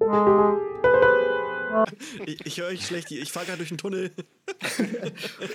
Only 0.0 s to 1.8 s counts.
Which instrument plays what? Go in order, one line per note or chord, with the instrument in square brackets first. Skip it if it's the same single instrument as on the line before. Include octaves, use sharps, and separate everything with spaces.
[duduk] G#3 [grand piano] A4
[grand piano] G#4
G4
G#4
B4
C5
B4
[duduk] A3